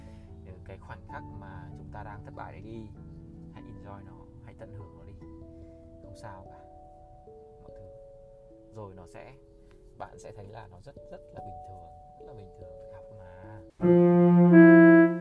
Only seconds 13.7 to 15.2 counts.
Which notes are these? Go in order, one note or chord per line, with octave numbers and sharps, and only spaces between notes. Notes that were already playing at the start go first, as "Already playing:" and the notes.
F3
E4